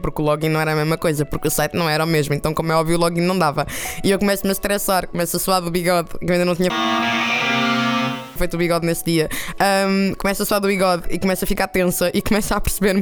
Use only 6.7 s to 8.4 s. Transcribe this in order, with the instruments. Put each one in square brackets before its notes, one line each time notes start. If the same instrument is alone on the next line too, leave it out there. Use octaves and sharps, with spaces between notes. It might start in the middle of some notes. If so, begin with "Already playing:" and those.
Already playing: [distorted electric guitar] A2 [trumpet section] A#3
[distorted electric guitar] A#2
A2
A#2
B2
[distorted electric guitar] C3 [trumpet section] A#3